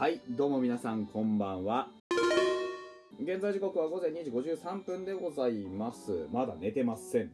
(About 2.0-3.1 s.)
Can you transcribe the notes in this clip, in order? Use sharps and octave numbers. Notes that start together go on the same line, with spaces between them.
F4
A#4
F4
D#5
F#4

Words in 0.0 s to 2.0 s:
はいどうも皆さんこんばんは。